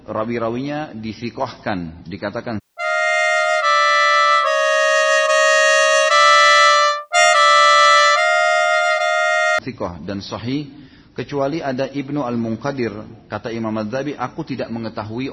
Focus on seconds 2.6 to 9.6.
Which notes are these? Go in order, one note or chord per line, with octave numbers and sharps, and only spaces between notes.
D#5 F5
D5 E5
C#5 D#5
C#5 D#5
D5 E5
D#5 F5
D5 E5
D#5 F5
D#5 F5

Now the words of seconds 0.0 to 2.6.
rawi-rawinya disikohkan, dikatakan